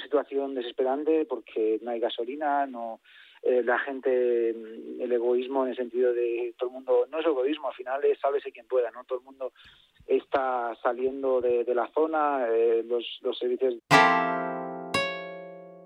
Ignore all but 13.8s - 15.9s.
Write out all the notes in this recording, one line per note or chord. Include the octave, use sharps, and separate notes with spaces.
F3 C4 E4 G4 A4 A#4
C#5